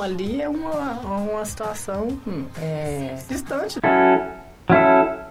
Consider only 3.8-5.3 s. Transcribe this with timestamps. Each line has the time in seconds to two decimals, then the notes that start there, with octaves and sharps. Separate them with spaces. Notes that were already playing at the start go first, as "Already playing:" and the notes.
3.84 F#3 C#4 E4 A4
4.70 F#3 C#4 E4 A4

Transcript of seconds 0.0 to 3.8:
ali é uma, uma situação hum, é, distante